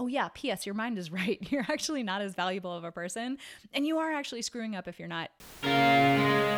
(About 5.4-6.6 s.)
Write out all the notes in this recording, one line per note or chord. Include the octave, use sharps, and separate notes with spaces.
C#3 F4 A#4
G#3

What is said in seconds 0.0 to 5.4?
oh, yeah, P.S., your mind is right. You're actually not as valuable of a person, and you are actually screwing up if you're not,